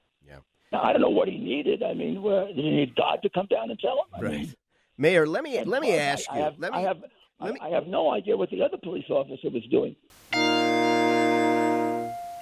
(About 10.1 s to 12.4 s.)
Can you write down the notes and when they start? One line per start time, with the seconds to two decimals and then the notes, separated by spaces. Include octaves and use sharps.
10.34 A#2 D#4 F5